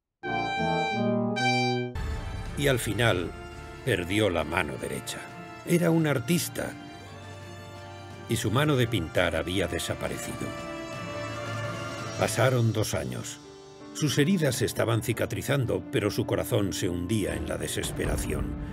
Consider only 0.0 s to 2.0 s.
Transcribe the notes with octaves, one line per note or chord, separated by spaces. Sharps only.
A#1 D3 F4 G5
E2 D#3 A3
A#2 G3 G#3
B2 G5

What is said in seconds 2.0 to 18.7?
y al final perdió la mano derecha. Era un artista y su mano de pintar había desaparecido. Pasaron dos años. Sus heridas estaban cicatrizando, pero su corazón se hundía en la desesperación.